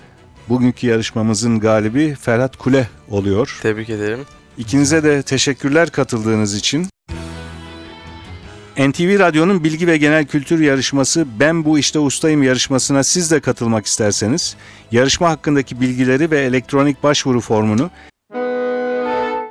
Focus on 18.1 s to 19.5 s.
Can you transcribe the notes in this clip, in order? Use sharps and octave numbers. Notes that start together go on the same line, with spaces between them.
D#3 G#3 B3
A4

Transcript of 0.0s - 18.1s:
bugünkü yarışmamızın galibi Ferhat Kule oluyor. Tebrik ederim. İkinize de teşekkürler katıldığınız için. NTV Radyo'nun bilgi ve genel kültür yarışması Ben Bu İşte Ustayım yarışmasına siz de katılmak isterseniz yarışma hakkındaki bilgileri ve elektronik başvuru formunu